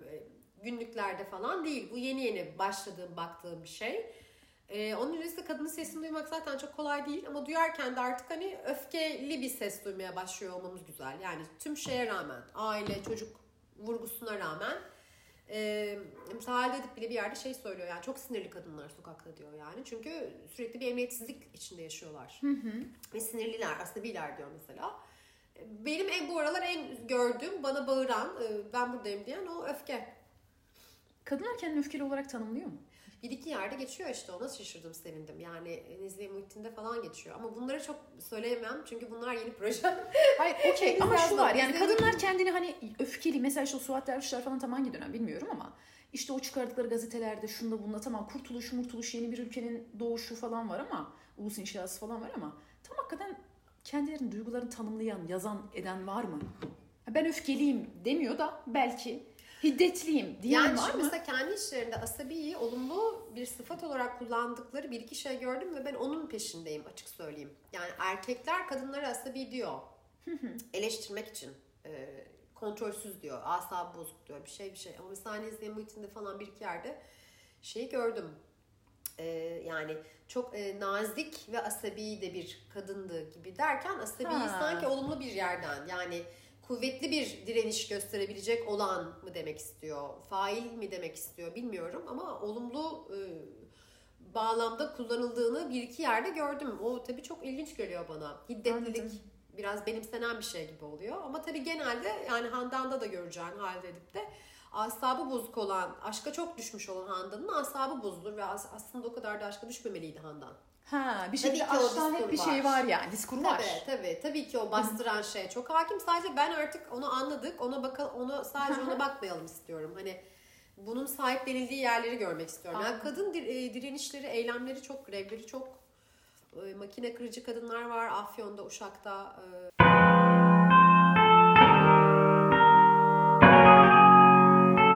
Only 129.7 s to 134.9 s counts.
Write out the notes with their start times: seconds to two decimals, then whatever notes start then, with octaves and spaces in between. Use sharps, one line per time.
129.80 F3 G#3 C4 B4
130.70 C5
131.16 A4
131.56 A4
131.61 D#3 G3 C4 A#4
132.52 A#4
133.42 C#3 F#3 A#3 C#4 B4
133.53 A#4
133.65 G#4
133.77 G#4
133.83 G4
133.91 G#4
134.77 A4